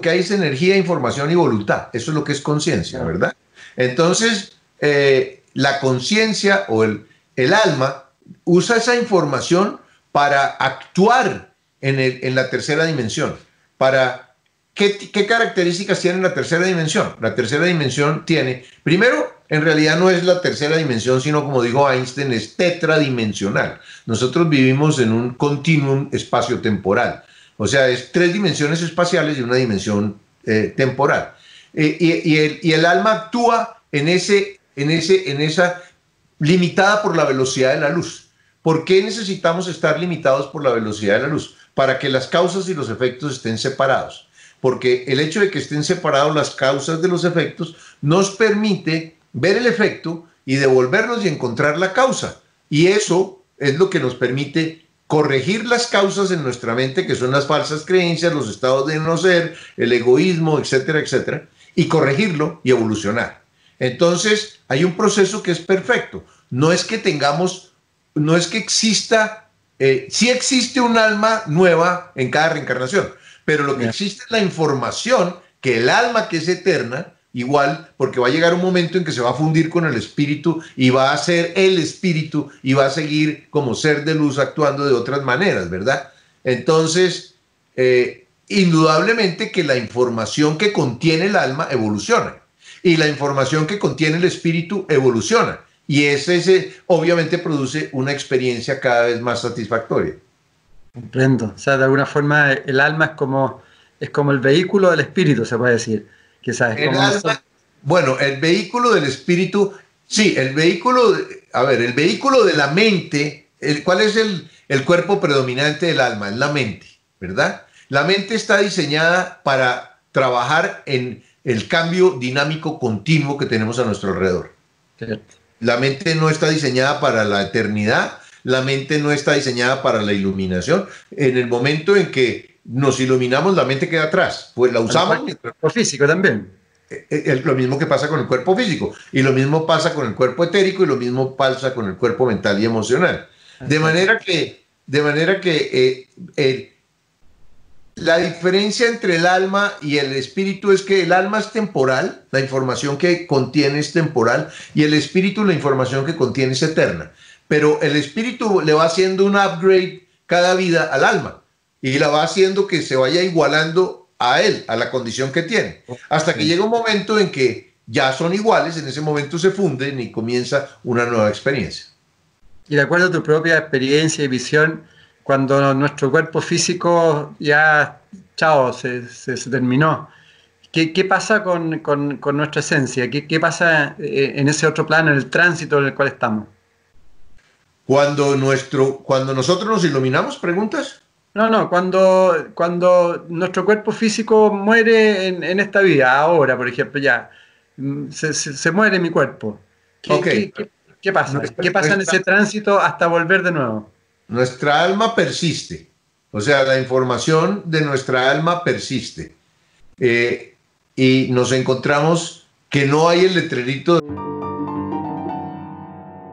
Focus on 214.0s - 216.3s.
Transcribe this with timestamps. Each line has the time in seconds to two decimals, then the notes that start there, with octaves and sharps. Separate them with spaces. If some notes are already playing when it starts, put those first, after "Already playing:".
Already playing: D3
214.09 G2
214.17 A#5 D6
214.25 D3
214.42 G2 A#5 D6
214.58 D3
214.67 A5 C6
214.75 G2
214.92 D#3 G5 A#5
215.04 F#5 A5
215.08 F#2
215.17 G5
215.26 D#3 F#5 A5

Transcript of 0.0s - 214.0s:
que hay es energía, información y voluntad. Eso es lo que es conciencia, ¿verdad? Entonces, eh, la conciencia o el, el alma usa esa información para actuar en, en la tercera dimensión, para ¿Qué, características tiene la tercera dimensión? La tercera dimensión tiene, primero, en realidad no es la tercera dimensión, sino como dijo Einstein, es tetradimensional. Nosotros vivimos en un continuum espacio-temporal. O sea, es tres dimensiones espaciales y una dimensión eh, temporal. Eh, y, el, alma actúa en, ese, en, ese, en esa limitada por la velocidad de la luz. ¿Por qué necesitamos estar limitados por la velocidad de la luz? Para que las causas y los efectos estén separados porque el hecho de que estén separados las causas de los efectos nos permite ver el efecto y devolvernos y encontrar la causa. Y eso es lo que nos permite corregir las causas en nuestra mente, que son las falsas creencias, los estados de no ser, el egoísmo, etcétera, etcétera, y corregirlo y evolucionar. Entonces, hay un proceso que es perfecto. No es que tengamos, no es que exista, eh, sí existe un alma nueva en cada reencarnación, pero lo que existe es la información que el alma que es eterna, igual, porque va a llegar un momento en que se va a fundir con el espíritu y va a ser el espíritu y va a seguir como ser de luz actuando de otras maneras, ¿verdad? Entonces, eh, indudablemente que la información que contiene el alma evoluciona y la información que contiene el espíritu evoluciona. Y ese, ese obviamente produce una experiencia cada vez más satisfactoria. Comprendo. O sea, de alguna forma el alma es como, es como el vehículo del espíritu, se puede decir. bueno, el vehículo del espíritu, sí, el vehículo, a ver, el vehículo de la mente, el, ¿cuál es el, el cuerpo predominante del alma? Es la mente, ¿verdad? La mente está diseñada para trabajar en el cambio dinámico continuo que tenemos a nuestro alrededor. La mente no está diseñada para la eternidad, la mente no está diseñada para la iluminación. En el momento en que nos iluminamos, la mente queda atrás, pues la usamos. El cuerpo físico también. Es eh, eh, lo mismo que pasa con el cuerpo físico, y lo mismo pasa con el cuerpo etérico, y lo mismo pasa con el cuerpo mental y emocional. De manera que, de manera que eh, la diferencia entre el alma y el espíritu es que el alma es temporal, la información que contiene es temporal, y el espíritu la información que contiene es eterna. Pero el espíritu le va haciendo un upgrade cada vida al alma y la va haciendo que se vaya igualando a él, a la condición que tiene, hasta que llega un momento en que ya son iguales, en ese momento se funden y comienza una nueva experiencia. Y de acuerdo a tu propia experiencia y visión, cuando nuestro cuerpo físico ya, chao, se, terminó. ¿Qué, ¿Qué, pasa con, con, con nuestra esencia? ¿Qué, ¿Qué, pasa eh, en ese otro plano, en el tránsito en el cual estamos? Cuando, nuestro, cuando nosotros nos iluminamos, ¿preguntas? No, no, cuando, cuando nuestro cuerpo físico muere en, en esta vida, ahora, por ejemplo, ya, mm, se, se, muere mi cuerpo. ¿Qué, ¿qué pasa? ¿Qué pasa en ese tránsito hasta volver de nuevo? Nuestra alma persiste, o sea, la información de nuestra alma persiste. Eh, y nos encontramos que no hay el letrerito